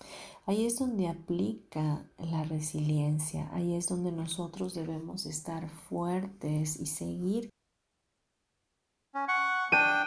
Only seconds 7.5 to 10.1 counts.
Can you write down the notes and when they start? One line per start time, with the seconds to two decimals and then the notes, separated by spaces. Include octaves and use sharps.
9.14 C#4
9.28 F#5 C#6
9.72 D4 G5 D#7